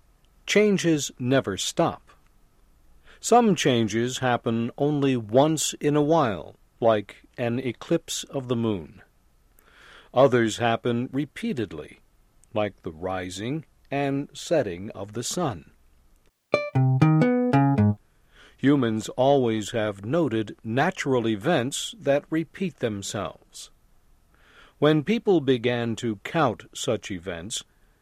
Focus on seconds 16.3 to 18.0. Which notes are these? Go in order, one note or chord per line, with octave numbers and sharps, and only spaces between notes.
D5
C3
D#3
B3
C#3
G#2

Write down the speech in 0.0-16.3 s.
changes never stop. Some changes happen only once in a while, like an eclipse of the moon. Others happen repeatedly, like the rising and setting of the sun.